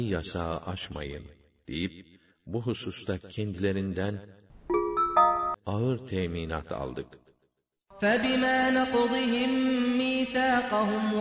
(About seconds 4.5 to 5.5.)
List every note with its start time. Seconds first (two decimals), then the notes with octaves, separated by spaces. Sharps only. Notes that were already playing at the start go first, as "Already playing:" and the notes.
4.70 F4 G#4
4.97 E6
5.16 D#5 F5 A#5 D#6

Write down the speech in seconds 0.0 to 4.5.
yasağı aşmayın deyip, bu hususta kendilerinden